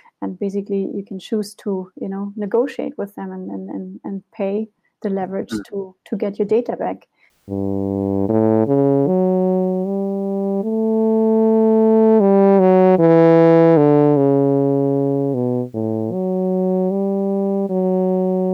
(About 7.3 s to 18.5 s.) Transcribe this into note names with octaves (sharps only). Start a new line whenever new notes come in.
G2
A2
C#3
F#3
G3
A3
G3
F#3
E3
D3
C#3
B2
A2
F#3
G3
F#3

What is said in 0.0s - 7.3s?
And basically, you can choose to, you know, negotiate with them and, and, and, and pay the leverage mm. to, to get your data back